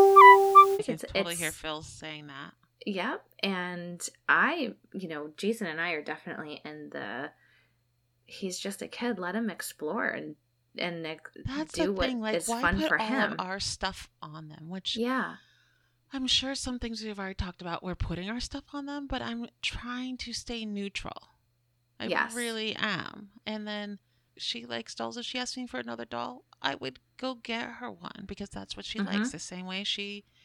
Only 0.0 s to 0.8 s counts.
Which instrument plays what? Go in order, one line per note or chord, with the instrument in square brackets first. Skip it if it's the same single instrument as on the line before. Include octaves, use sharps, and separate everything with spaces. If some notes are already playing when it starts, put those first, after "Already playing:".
Already playing: [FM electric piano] G4
[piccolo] D6
B5
D6